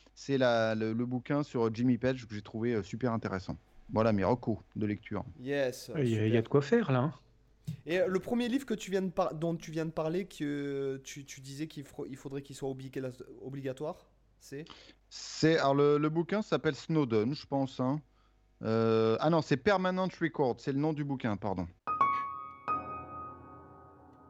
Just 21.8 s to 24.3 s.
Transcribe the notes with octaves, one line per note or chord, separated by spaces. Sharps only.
D#6
C#6
D#6